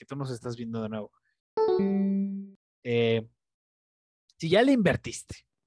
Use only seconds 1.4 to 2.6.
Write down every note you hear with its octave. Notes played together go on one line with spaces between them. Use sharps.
A4
F#4
G3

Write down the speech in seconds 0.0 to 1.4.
tú nos estás viendo de nuevo.